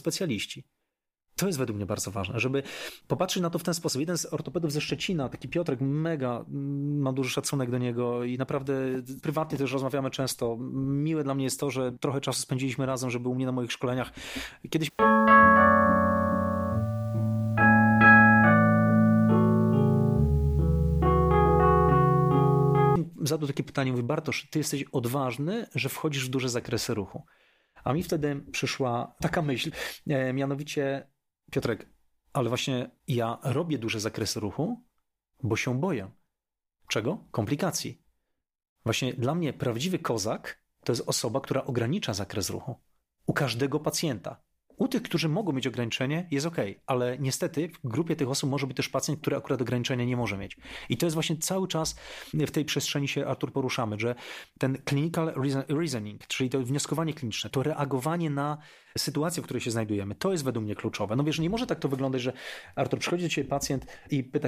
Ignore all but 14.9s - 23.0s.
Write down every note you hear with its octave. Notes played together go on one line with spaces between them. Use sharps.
A3 A4 C#5
C#5 E5
F#2
D5 F#5
F#2
F#2
A2
A2
A2 E5 G#5
A2 E5 G#5
E3 D5 F#5
A3
E3 F#4 A4
C#3 G#4
D2
E3
E3 F#4
G#4
E3
F#4
C#3 F#4
C#3 G#4
G#4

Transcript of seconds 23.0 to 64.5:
mi zadał takie pytanie, mówi Bartosz, ty jesteś odważny, że wchodzisz w duże zakresy ruchu. A mi wtedy przyszła taka myśl, e, mianowicie Piotrek, ale właśnie ja robię duże zakresy ruchu, bo się boję. Czego? Komplikacji. Właśnie dla mnie prawdziwy kozak to jest osoba, która ogranicza zakres ruchu. U każdego pacjenta. U tych, którzy mogą mieć ograniczenie, jest ok, ale niestety w grupie tych osób może być też pacjent, który akurat ograniczenia nie może mieć. I to jest właśnie cały czas w tej przestrzeni się, Artur, poruszamy, że ten clinical reasoning, czyli to wnioskowanie kliniczne, to reagowanie na sytuację, w której się znajdujemy, to jest według mnie kluczowe. No wiesz, nie może tak to wyglądać, że Artur, przychodzi do ciebie pacjent i pyta